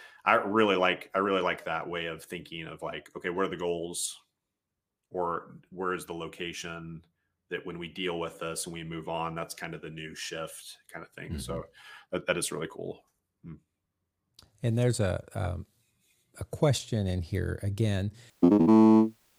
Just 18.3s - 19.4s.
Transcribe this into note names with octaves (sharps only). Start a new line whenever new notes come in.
F2
G#2
E2
A2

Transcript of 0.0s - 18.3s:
i really like i really like that way of thinking of like okay what are the goals or where is the location that when we deal with this and we move on that's kind of the new shift kind of thing mm-hmm. so that, that is really cool mm. and there's a um, a question in here again.